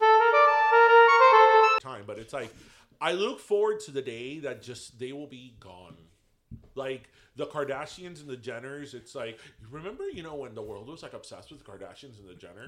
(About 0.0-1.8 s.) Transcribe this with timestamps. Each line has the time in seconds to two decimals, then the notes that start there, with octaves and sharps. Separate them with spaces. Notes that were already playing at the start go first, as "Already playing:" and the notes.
0.01 A4
0.20 A#4
0.33 D5
0.47 A5
0.72 A#4
0.88 A#4
1.08 C#6
1.20 C5
1.33 A4
1.48 A4
1.63 E6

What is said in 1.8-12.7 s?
time, but it's like I look forward to the day that just they will be gone. Like the Kardashians and the Jenners, it's like remember, you know, when the world was like obsessed with the Kardashians and the Jenners,